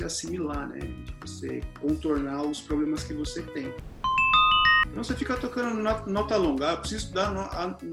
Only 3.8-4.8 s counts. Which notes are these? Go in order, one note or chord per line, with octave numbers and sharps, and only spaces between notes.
C6
E7
D#6
F#7
A#6